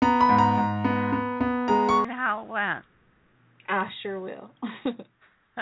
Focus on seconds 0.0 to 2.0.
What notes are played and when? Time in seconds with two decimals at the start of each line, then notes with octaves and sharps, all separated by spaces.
0.02 B3 A#5
0.21 B5
0.29 G#2
0.38 A#5
0.57 G#2
0.84 B3
1.13 B3
1.40 B3
1.68 G#3 A#5
1.89 C#6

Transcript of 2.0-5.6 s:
know how it went. I sure will.